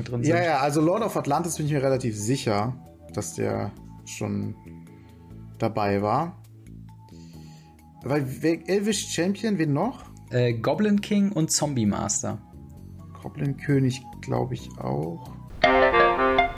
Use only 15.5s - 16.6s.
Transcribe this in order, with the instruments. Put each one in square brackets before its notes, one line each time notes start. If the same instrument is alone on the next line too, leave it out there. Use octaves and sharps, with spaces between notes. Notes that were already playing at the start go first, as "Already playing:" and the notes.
[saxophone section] C3 [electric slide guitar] D#5 F5
[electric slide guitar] F5
D5 E5
[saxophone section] F3 A#3
[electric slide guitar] C#5 D#5
[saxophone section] C3
[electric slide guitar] F5